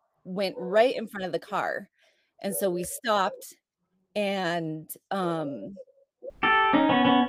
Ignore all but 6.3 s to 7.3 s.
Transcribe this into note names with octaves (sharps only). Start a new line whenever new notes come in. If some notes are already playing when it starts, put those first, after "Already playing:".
G4 A4
C#4 D#4
B3 C#4
B3 C#4